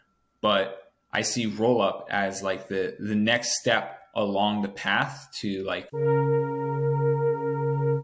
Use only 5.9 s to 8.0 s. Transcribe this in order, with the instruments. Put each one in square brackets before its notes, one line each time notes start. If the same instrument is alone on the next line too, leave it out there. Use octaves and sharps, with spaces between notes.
[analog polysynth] C#3 A#4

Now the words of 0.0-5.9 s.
But I see Rollup as like the the next step along the path to like